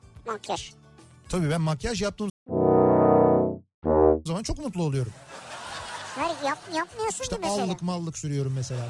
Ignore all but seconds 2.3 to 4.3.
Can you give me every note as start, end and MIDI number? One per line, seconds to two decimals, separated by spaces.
2.50 3.54 42
2.50 3.54 47
2.50 3.54 51
2.50 3.54 57
2.50 3.54 59
3.85 4.11 39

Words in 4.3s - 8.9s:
zaman çok mutlu oluyorum. Hayır yap, yapmıyorsun İşte ki mesela. allık mallık sürüyorum mesela